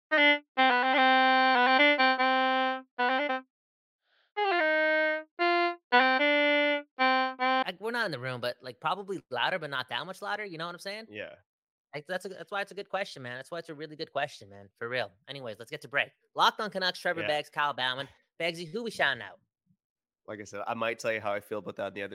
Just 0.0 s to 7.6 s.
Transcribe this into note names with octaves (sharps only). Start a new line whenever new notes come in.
D#4
D4
C4
B3
C4
D4
C4
B3
C4
D4
C4
C4
B3
C4
D4
C4
G#4
G4
F4
D#4
F4
B3
C4
D4
C4
C4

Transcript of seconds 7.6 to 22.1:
Like, we're not in the room, but like probably louder, but not that much louder. You know what I'm saying? yeah. That's a, that's why it's a good question, man. That's why it's a really good question, man. For real. Anyways, let's get to break. Locked on Canucks, Trevor Yeah. Beggs, Kyle Bhawan. Beggsy, who we shouting out? Like I said, I might tell you how I feel about that on the other